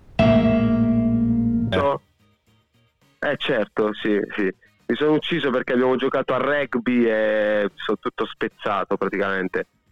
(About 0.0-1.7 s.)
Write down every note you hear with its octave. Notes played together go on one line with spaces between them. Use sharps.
A#1 A2 G#3 A#3 E5